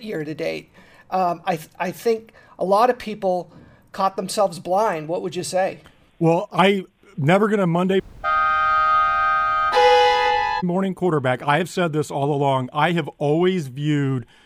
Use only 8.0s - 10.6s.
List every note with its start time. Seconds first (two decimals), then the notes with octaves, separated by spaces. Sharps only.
8.24 D#5 F5 G5
9.72 G#4 B4 G#5 A5 B5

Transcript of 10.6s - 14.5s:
morning quarterback. I have said this all along. I have always viewed–